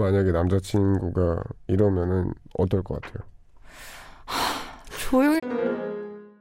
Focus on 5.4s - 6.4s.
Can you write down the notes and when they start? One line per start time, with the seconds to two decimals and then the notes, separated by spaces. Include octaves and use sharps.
5.42 B3
5.50 A#3
5.58 F3
5.66 G#3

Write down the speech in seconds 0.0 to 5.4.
만약에 남자친구가 이러면은 어떨 것 같아요? 조용히